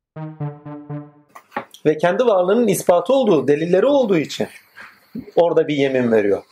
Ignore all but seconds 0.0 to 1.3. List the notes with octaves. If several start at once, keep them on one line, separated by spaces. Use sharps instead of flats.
D#3
D3
D3
D3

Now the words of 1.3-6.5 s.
ve kendi varlığının ispatı olduğu, delilleri olduğu için orada bir yemin veriyor.